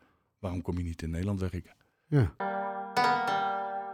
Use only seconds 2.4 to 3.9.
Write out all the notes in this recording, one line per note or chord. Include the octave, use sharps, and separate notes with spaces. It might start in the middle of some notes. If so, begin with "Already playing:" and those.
Already playing: G3 A#3
B3
A#3
G3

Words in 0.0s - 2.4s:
waarom kom je niet in Nederland werken? ja.